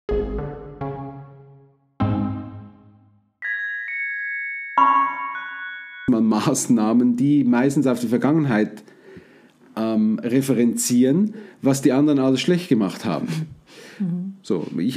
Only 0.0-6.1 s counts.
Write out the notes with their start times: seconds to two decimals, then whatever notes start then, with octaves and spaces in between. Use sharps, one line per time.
0.09 G#1 G#4
0.38 D3
0.81 C#3
2.00 G#2 G#3 C4
3.42 G#6 A#6 B6
3.88 C#7
4.78 B5 C#6
5.35 F#6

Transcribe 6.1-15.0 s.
mal, Maßnahmen, die meistens auf die Vergangenheit ähm, referenzieren, was die anderen alles schlecht gemacht haben. Mhm. So, ich